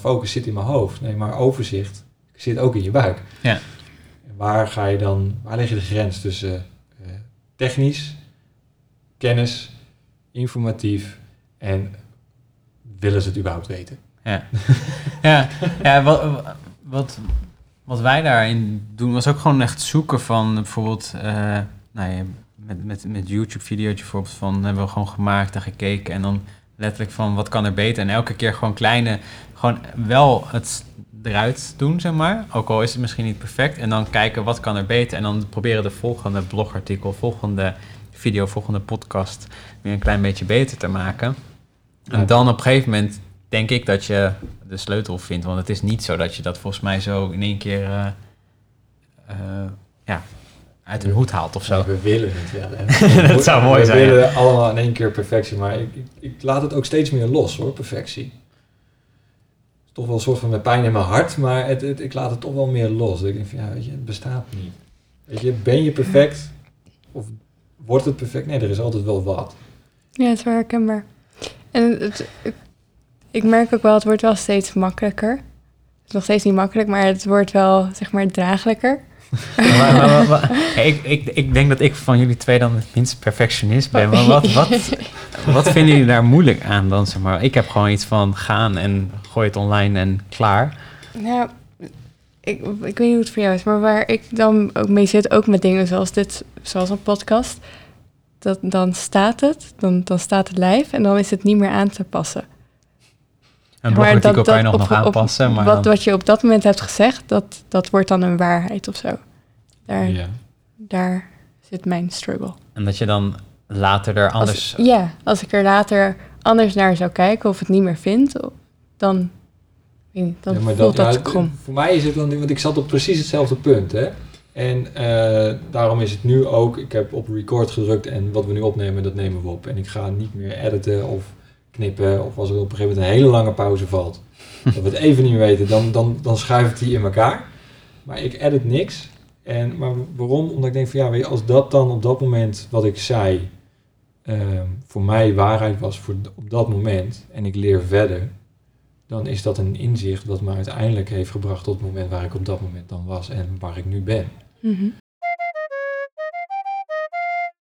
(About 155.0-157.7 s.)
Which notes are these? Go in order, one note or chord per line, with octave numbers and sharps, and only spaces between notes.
F5
F5
D#5
C#5
D#5
F5
G5
G5
D#5
F5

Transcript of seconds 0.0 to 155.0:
focus zit in mijn hoofd. Nee, maar overzicht zit ook in je buik. Ja. Waar ga je dan, waar leg je de grens tussen eh, technisch, kennis, informatief en willen ze het überhaupt weten? Ja, ja, ja wat, wat, wat wij daarin doen was ook gewoon echt zoeken van bijvoorbeeld, eh nou ja, met, met, met YouTube-video's bijvoorbeeld van hebben we gewoon gemaakt en gekeken en dan letterlijk van wat kan er beter en elke keer gewoon kleine, gewoon wel het eruit doen, zeg maar. Ook al is het misschien niet perfect en dan kijken wat kan er beter en dan proberen de volgende blogartikel, volgende video, volgende podcast weer een klein beetje beter te maken. En Ja. dan op een gegeven moment denk ik dat je de sleutel vindt. Want het is niet zo dat je dat volgens mij zo in één keer eh, eh, ja, uit een hoed haalt of zo. We willen het hè. Dat zou mooi we zijn, We willen allemaal in één keer perfectie, maar ik, ik, ik laat het ook steeds meer los hoor, perfectie. Toch wel een soort van met pijn in mijn hart, maar het, ik laat het toch wel meer los. Ik denk van ja, weet je, het bestaat niet. Weet je, ben je perfect of wordt het perfect? Nee, er is altijd wel wat. Ja, het is wel herkenbaar. En het, ik merk ook wel, het wordt wel steeds makkelijker. Het is nog steeds niet makkelijk, maar het wordt wel, zeg maar, draaglijker. Ja, ik, ik, denk dat ik van jullie twee dan het minst perfectionist ben. Maar wat, wat, wat vinden jullie daar moeilijk aan dan? Zeg maar? Ik heb gewoon iets van gaan en gooi het online en klaar. Nou, ik, ik weet niet hoe het voor jou is, maar waar ik dan ook mee zit, ook met dingen zoals dit, zoals een podcast, dat, dan staat het, dan, dan staat het live en dan is het niet meer aan te passen. Een Maar dat- kan je dat nog, op- nog op- aanpassen. Maar wat, dan- wat je op dat moment hebt gezegd, dat, dat wordt dan een waarheid of zo. Daar, Ja. daar zit mijn struggle. en dat je dan later er anders... Als, ja, als ik er later anders naar zou kijken of het niet meer vind, dan, weet niet, dan Ja, maar voelt dat, ja, krom. Voor mij is het dan, want ik zat op precies hetzelfde punt. Hè? En eh, daarom is het nu ook, ik heb op record gedrukt en wat we nu opnemen, dat nemen we op. En ik ga niet meer editen of knippen of als er op een gegeven moment een hele lange pauze valt. dat we het even niet meer weten, dan, dan, dan schuif ik die in elkaar. Maar ik edit niks. En, maar waarom? Omdat ik denk van ja, weet je, als dat dan op dat moment wat ik zei ehm, voor mij waarheid was voor, op dat moment en ik leer verder, dan is dat een inzicht wat me uiteindelijk heeft gebracht tot het moment waar ik op dat moment dan was en waar ik nu ben. Mhm.